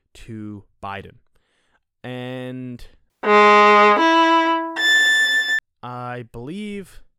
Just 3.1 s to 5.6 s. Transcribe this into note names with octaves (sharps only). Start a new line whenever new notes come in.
G#3
E4
A6